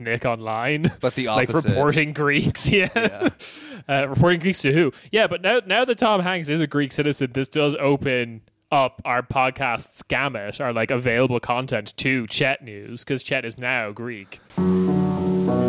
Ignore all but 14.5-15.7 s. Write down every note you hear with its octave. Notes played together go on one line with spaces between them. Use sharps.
F#2
D3
F#2
B2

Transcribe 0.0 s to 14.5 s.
Nick online. But the like opposite. reporting Greeks, yeah. Yeah. Uh, reporting Greeks to who? Yeah, but now now that Tom Hanks is a Greek citizen, this does open up our podcast's gamut, our like available content to Chet News because Chet is now Greek.